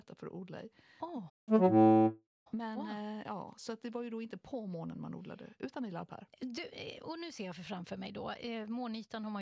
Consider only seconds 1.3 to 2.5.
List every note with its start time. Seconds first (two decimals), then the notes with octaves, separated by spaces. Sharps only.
1.50 A3
1.59 F#3
1.67 A2